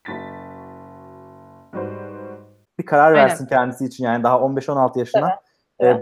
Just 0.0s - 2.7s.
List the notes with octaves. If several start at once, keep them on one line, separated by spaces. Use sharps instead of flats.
F#1 F#4 A6 B6
G#2 G3 F#4 B4 C5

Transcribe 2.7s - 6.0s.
bir karar versin Aynen. kendisi için yani daha 15-16 yaşında evet.